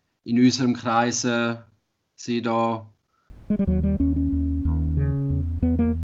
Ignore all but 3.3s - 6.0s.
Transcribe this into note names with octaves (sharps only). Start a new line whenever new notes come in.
G#3
G3
D#2 F#3
G3
D#2 C#4
C#4
D#2
D#2
C#3
E2
E2 B3
A#3